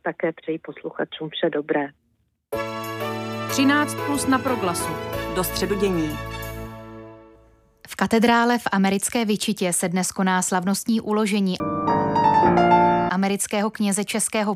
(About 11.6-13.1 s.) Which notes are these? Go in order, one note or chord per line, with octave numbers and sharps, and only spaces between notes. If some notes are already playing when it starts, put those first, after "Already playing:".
Already playing: A1 G2 D#3 D6
A1 G2 D3 A#5
A#5
A5
A5
A#1 A#2 F3
F5
A5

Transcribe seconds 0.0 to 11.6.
také přeji posluchačům vše dobré. 13 plus na Proglasu. Do středu dění katedrále v americké Vyčitě se dnes koná slavnostní uložení